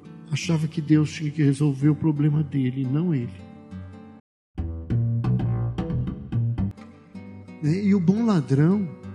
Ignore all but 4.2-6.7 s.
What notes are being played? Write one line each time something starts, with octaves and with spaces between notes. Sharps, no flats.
E2
A#2
B1
A#1
E3
E1
C#2
A#2
G2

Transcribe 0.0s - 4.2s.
achava que Deus tinha que resolver o problema dele, não ele.